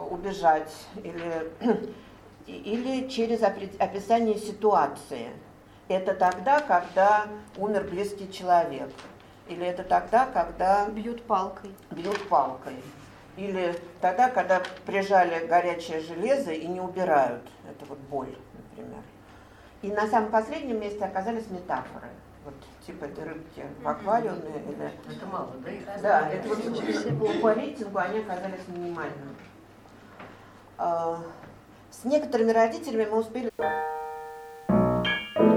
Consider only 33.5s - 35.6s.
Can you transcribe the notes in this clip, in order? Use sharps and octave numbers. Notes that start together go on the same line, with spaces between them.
A#4 D#5 G5 A6
B1
G#6 C#7 D7 F7 G7
F3 A3 B3 E4 D5 D#5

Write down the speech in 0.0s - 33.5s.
убежать или или через описание ситуации. Это тогда, когда умер близкий человек. Или это тогда, когда... Бьют палкой. Бьют палкой. Или тогда, когда прижали горячее железо и не убирают. Это вот боль, например. И на самом последнем месте оказались метафоры. Вот типа этой рыбки в аквариуме. Или... Это мало, да? Да, это вот по рейтингу они оказались минимальными. С некоторыми родителями мы успели